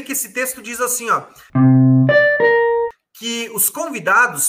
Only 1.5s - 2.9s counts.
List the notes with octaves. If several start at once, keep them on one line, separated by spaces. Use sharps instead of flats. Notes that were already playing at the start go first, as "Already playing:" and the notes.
C3
D5
A#4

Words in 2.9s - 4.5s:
que os convidados